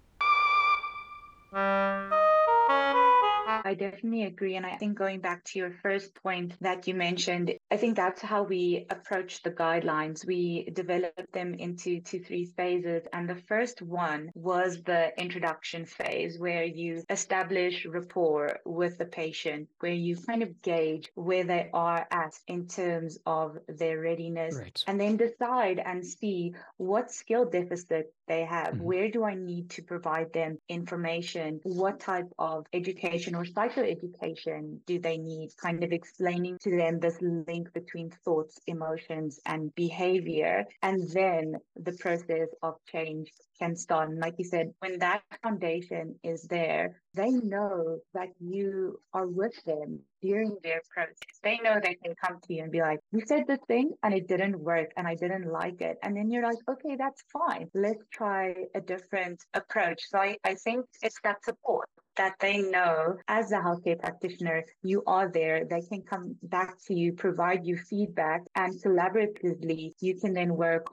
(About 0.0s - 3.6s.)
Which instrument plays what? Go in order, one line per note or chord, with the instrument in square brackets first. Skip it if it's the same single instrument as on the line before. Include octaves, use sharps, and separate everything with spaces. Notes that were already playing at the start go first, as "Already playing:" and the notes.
[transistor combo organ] D6
[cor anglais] G3
D#5
A#4
C#4
B4
G#4
A3